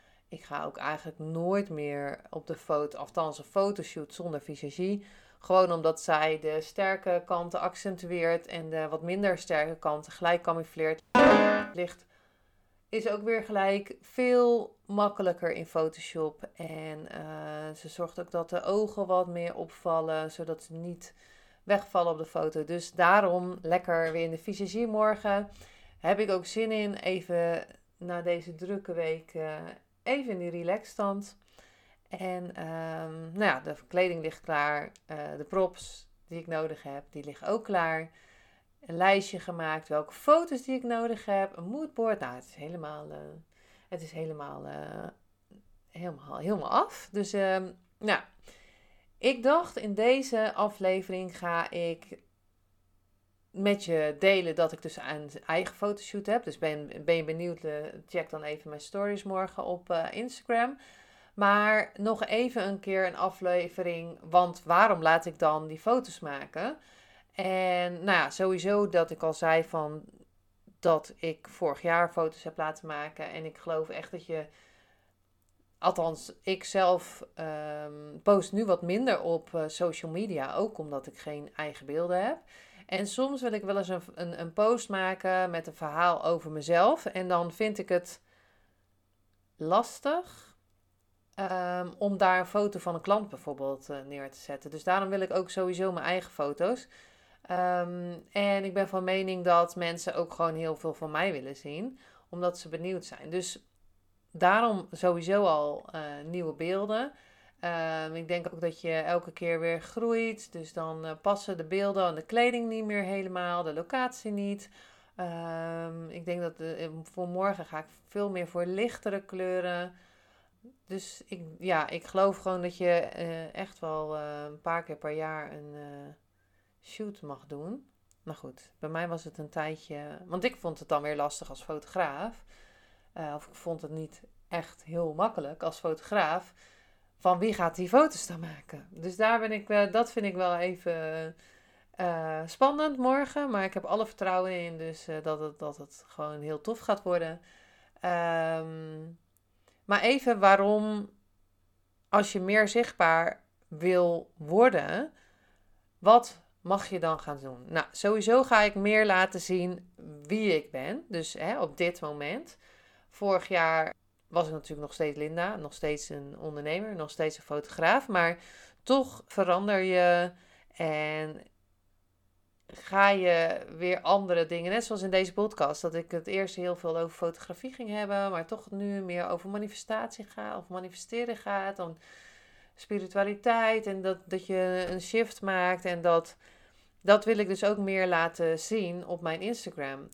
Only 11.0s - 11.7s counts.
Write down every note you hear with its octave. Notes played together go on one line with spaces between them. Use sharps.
G#3 B3 C4 D4 D#4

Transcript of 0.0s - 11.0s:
Ik ga ook eigenlijk nooit meer op de foto, althans een fotoshoot zonder visagie. Gewoon omdat zij de sterke kanten accentueert en de wat minder sterke kanten gelijk camoufleert